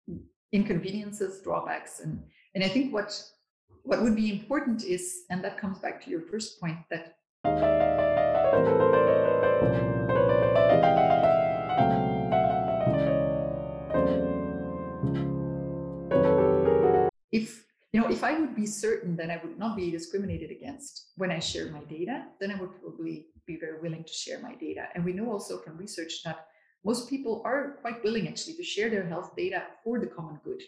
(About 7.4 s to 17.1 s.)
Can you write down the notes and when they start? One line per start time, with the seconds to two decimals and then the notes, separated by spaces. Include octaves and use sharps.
7.44 D#2 D#3 G#3 D#5 F5
7.62 D5 E5
7.80 D#5 F5
7.98 D5 E5
8.17 D#5 F5
8.34 E5 F#5
8.44 C#5
8.52 A2 E3 G3 C4 A#4 C5
8.66 A4 B4
8.80 A#4 C5
8.93 C5 D5
9.07 C#5 D#5
9.24 B4 C#5
9.43 C5 D5
9.61 C2 A#2 F3 A#3 C#4
10.09 C5
10.15 B4 C#5
10.29 C5 D5
10.42 C5 D5
10.55 D5 E5
10.69 C3 E3 G#3 D#5 F5
10.83 F5 G5
10.96 E5 F#5
11.10 D#5 F5
11.23 E5 F#5
11.69 F#5
11.77 C#2 B2 F#3 A3 C4 F5 G5
12.32 E5 F#5
12.44 F5
12.50 E5 F#5
12.68 E5
12.80 D#5
12.86 C#2 C#3 E3
12.93 D5
13.06 C#5 D#5
13.90 D#5
13.94 E2 C#3 F#3 A3 C4 C5 D5
15.03 C#2 C#3 F3
16.11 F2 C3 D#3 F#3 B4 C#5
16.24 A4 B4
16.38 G4 A4
16.65 G#4 A#4
16.83 F#4 G#4
16.94 F#4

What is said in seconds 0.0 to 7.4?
inconveniences, drawbacks, and and I think what what would be important is, and that comes back to your first point, that